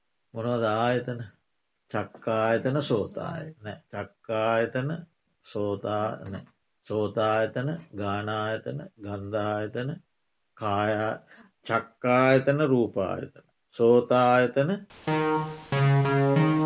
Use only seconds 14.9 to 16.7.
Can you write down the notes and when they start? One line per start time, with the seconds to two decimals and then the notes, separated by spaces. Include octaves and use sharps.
15.07 D#3
15.72 C#3
16.05 C#3
16.36 D#3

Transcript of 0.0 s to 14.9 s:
මොනවද ආයතන චක්කායතන සෝතාය නෑ චක්කායතන සෝතාන සෝතායතන ගානායතන ගන්ධායතන කාය චක්කායතන රූපායතන. සෝතායතන